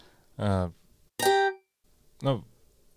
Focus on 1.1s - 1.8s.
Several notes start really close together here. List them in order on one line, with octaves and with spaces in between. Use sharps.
A#5 G5 G4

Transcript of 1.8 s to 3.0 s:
No